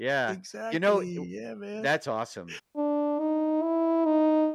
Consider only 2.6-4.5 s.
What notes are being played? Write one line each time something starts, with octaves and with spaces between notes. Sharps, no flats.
D4
D#4
E4
D#4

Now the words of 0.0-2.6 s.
Yeah. Exactly. You know, yeah, man. That's awesome.